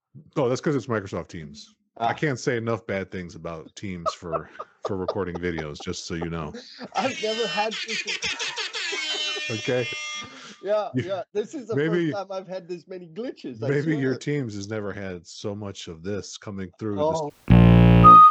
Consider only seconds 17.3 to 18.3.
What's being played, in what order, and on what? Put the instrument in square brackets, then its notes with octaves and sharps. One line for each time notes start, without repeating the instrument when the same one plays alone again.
[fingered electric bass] A#1
[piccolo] D#6